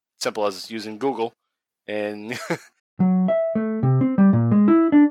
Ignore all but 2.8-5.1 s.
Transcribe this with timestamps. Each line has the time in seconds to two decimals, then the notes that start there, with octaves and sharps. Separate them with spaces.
3.00 F#3
3.28 E5
3.55 A3
3.83 C3
4.01 C4
4.18 G3
4.33 A#2
4.51 G#3
4.68 E4
4.92 D4